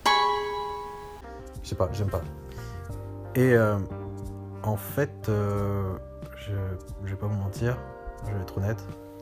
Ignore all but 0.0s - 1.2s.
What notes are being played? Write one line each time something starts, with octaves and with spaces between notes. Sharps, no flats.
G#4 B5 C#6